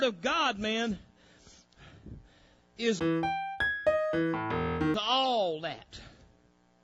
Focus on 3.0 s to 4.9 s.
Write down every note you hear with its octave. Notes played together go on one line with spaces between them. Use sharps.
E3
G5
G#6
D#5
E3
A2
E1
D#3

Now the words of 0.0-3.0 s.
of God, man, is